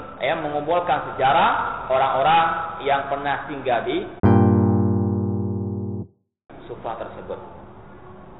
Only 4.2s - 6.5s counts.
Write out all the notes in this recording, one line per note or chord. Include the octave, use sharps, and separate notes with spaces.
G2 A#2 G5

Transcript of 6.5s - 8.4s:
sufa tersebut.